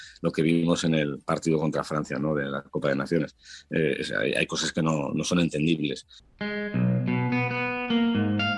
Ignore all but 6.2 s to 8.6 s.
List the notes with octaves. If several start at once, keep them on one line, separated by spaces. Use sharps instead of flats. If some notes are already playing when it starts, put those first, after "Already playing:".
G#3
B1
B2
B3
B3
A#3
G#2
F5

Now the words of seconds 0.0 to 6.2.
lo que vimos en el partido contra Francia ¿no? de la Copa de Naciones. Eh, hay, cosas que no, no son entendibles.